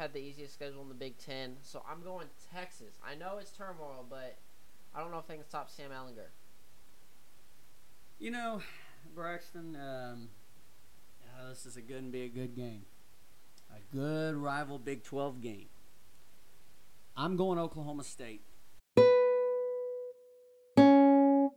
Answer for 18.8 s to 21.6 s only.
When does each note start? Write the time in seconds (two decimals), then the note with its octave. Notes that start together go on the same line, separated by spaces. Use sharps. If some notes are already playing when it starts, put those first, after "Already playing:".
18.97 B4
20.77 C#4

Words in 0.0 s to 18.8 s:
had the easiest schedule in the Big Ten, so I'm going Texas. I know it's turmoil, but I don't know if they can stop Sam Ehlinger. You know, Braxton, um, this is a going to be a good game. A good rival Big 12 game. I'm going Oklahoma State